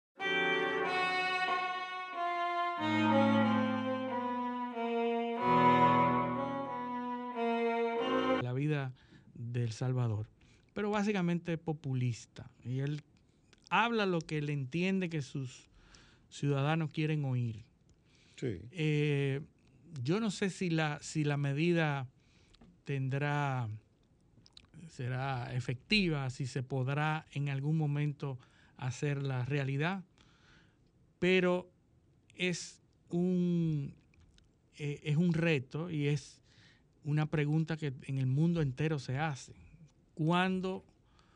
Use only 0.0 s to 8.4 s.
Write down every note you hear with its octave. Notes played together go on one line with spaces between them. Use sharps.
F2 D3 F#3 G4
F#4
F#4
F4
A2 F3 D#4
C#4
C4
B3
A#3
E2 B2 F#3 B3
C#4
B3
A#3
F#2 D#3 F#3 C4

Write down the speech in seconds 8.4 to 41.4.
la vida de El Salvador. Pero básicamente populista. Y él habla lo que él entiende que sus ciudadanos quieren oír. Sí. Eh, yo no sé si la, si la medida tendrá, será efectiva, si se podrá en algún momento hacer la realidad, pero es un, eh, es un reto y es una pregunta que en el mundo entero se hace. ¿Cuándo